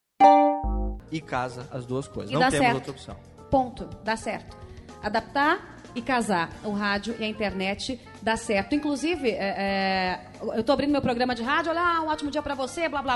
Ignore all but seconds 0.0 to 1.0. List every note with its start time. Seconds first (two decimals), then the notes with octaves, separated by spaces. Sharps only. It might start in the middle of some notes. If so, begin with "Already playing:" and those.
0.20 D4 D5 G5 A#5
0.64 G#1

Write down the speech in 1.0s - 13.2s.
e casa as duas coisas. E não temos certo. outra opção. Ponto. Dá certo. Adaptar e casar o rádio e a internet dá certo. Inclusive, é, é, eu tô abrindo meu programa de rádio, olha, um ótimo dia pra você, blá blá